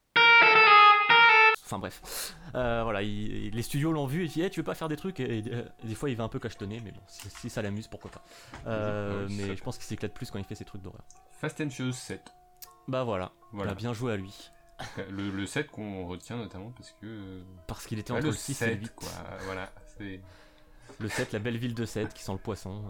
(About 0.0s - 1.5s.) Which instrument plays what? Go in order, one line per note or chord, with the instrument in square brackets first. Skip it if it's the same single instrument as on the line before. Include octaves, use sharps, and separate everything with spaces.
[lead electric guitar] A#4
A4
A4
G#4
A#4
A4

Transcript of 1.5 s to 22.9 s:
Enfin bref, Euh, voilà, il- les studios l'ont vu et dit, Eh, tu veux pas faire des trucs? Et, et, euh, des fois il va un peu cachetonner, mais bon, si, si ça l'amuse, pourquoi pas. Euh, mais je pense qu'il s'éclate plus quand il fait ses trucs d'horreur. Fast and Furious 7. Bah voilà, Voilà. Bah, bien joué à lui. Le, le 7 qu'on retient notamment parce que. euh, Parce qu'il était bah, entre le le 6 et le 7, 8. quoi. Voilà. C'est. Le 7, la belle ville de 7 qui sent le poisson.